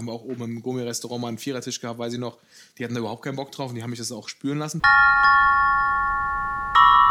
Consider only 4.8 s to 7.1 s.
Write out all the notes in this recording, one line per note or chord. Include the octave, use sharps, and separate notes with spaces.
G#5 C#6 F6 A6 A#6
C#6 A6
B5 C#6 D6 E6 A#6